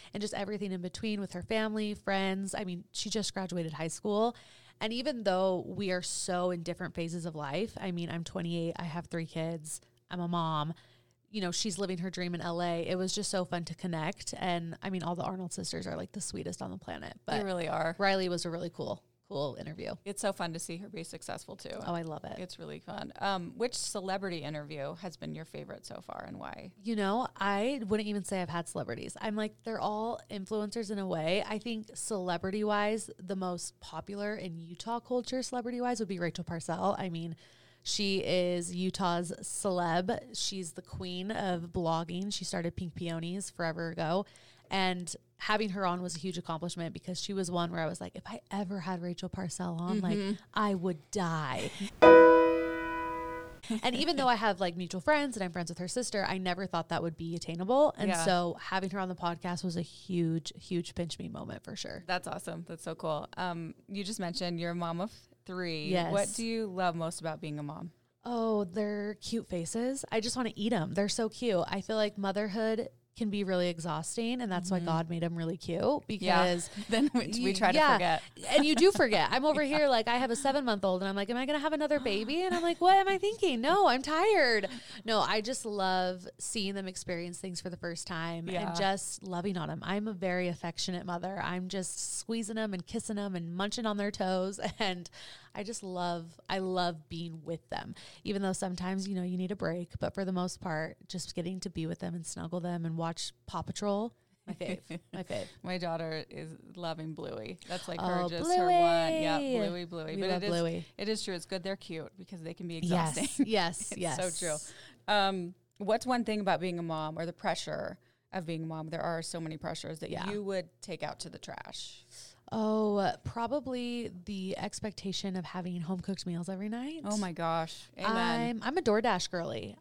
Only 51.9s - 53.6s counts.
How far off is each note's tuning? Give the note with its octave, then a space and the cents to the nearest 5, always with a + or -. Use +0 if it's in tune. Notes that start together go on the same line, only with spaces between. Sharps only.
E4 +0 B4 +0 D#5 +0